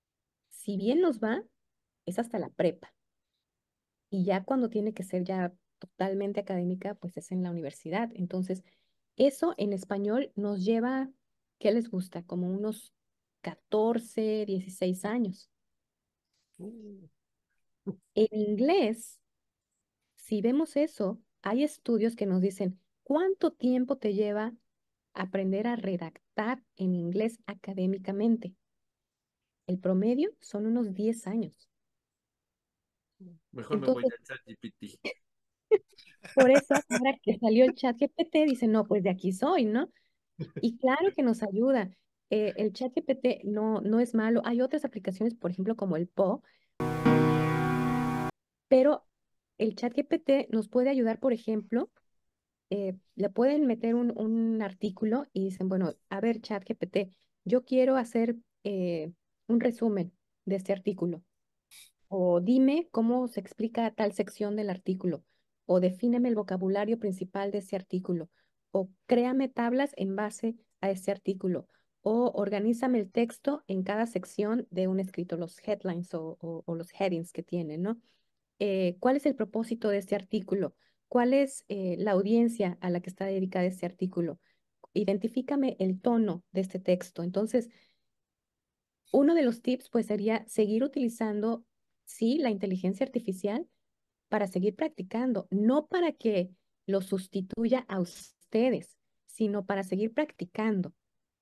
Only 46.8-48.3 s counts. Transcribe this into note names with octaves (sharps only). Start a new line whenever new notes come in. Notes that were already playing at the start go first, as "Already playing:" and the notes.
Already playing: B2 D#3
B2 D#3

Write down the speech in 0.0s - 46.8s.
Si bien nos va, es hasta la prepa. Y ya cuando tiene que ser ya totalmente académica, pues es en la universidad. Entonces, eso en español nos lleva, ¿qué les gusta? Como unos 14, 16 años. En inglés, si vemos eso, hay estudios que nos dicen cuánto tiempo te lleva aprender a redactar en inglés académicamente. El promedio son unos 10 años. Mejor me voy Entonces, a ChatGPT. por eso, ahora que salió el chat GPT, dice, no, pues de aquí soy, ¿no? Y claro que nos ayuda. Eh, el chat GPT no, no es malo. Hay otras aplicaciones, por ejemplo, como el Po,